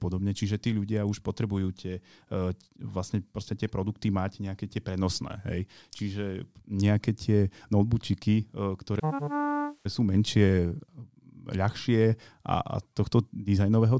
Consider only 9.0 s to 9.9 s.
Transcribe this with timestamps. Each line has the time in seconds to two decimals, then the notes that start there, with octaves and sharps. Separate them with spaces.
9.03 D#3
9.11 C#4
9.20 D3
9.28 D4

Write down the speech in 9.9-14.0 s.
sú menšie, ľahšie a, a tohto dizajnového